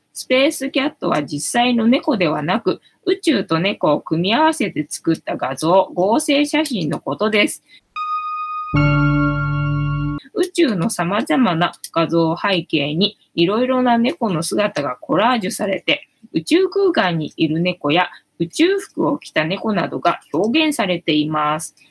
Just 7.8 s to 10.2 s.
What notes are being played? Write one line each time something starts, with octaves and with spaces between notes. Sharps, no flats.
D#6
G#1 D3 D4 C#6 F6